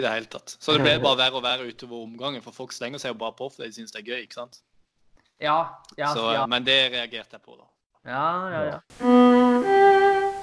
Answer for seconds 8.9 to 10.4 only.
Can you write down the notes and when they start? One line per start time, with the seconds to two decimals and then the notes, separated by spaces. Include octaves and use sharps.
9.02 B3
9.65 G4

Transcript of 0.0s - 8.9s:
det hele tatt. Så det ble bare verre og verre utover omgangen, for folk slenger seg jo bare på fordi de syns det er gøy, ikke sant. Ja, ja, Så, ja. Men det reagerte jeg på, da. Ja, ja, ja.